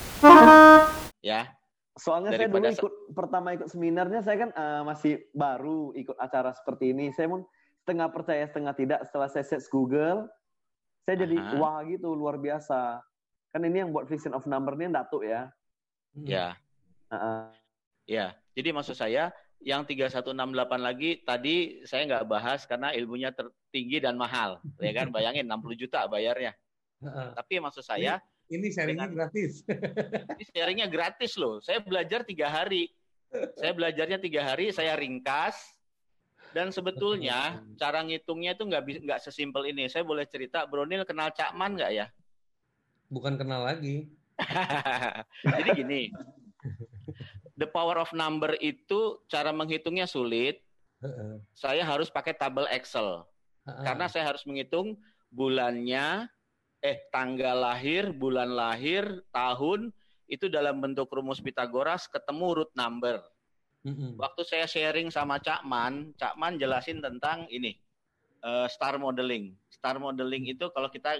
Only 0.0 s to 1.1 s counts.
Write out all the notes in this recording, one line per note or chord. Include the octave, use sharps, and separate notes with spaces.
D4
F4
D#4
A#3
D#4